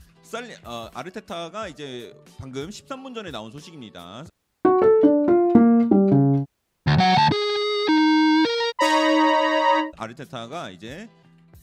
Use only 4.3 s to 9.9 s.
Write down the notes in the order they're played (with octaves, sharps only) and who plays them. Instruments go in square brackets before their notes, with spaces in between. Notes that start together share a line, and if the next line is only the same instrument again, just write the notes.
[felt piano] F#4
A4
D4
F4
A#3
G3
C#3
[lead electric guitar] D2
F#3 F#5
D2 A5
G#4
D#4
A#4
[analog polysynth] D#4 C#5 A#5 B5